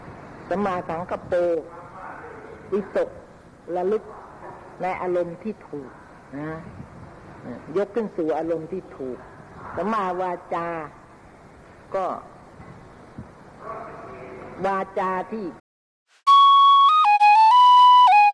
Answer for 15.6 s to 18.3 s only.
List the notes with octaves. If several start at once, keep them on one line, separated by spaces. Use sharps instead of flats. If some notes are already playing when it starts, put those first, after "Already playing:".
C#6
D#6
G#5
G#5
A5
B5
F#5
G#5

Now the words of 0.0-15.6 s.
สัมมาสังกปรวิตกระลึกในอารมณ์ที่ถูกนะยกขึ้นสู่อารมณ์ที่ถูกสัมมาวาจาก็วาจาที่